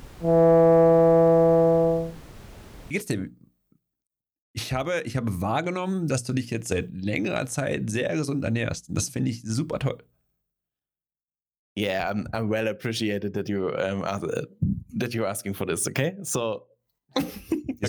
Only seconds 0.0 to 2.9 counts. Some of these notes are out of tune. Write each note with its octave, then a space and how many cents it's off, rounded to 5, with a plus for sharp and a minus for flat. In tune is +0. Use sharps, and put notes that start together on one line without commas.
E3 +5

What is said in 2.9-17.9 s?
geht's dir? Ich habe, ich habe wahrgenommen, dass du dich jetzt seit längerer Zeit sehr gesund ernährst. Und Das finde ich super toll. Yeah, I'm, I'm well appreciated that you um, ask, that you're asking for this. Okay, so It